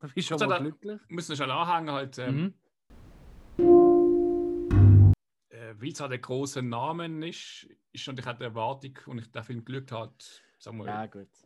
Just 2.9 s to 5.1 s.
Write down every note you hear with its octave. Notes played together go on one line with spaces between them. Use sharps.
D4 F4
G1 D#2 D#4